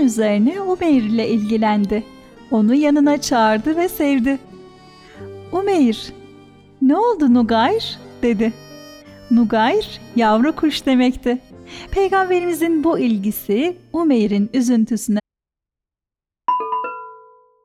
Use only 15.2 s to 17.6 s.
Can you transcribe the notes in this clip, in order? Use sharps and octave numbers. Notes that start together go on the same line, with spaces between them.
B5
A4
B5
B4